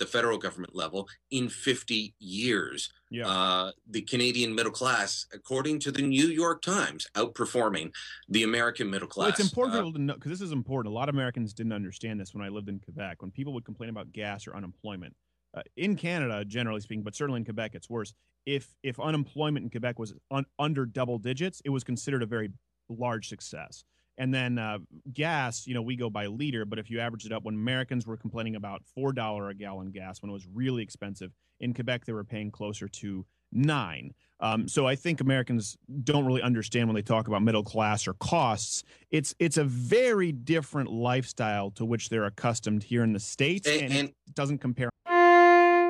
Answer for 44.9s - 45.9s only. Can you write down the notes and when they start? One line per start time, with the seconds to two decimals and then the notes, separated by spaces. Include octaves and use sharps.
45.08 F4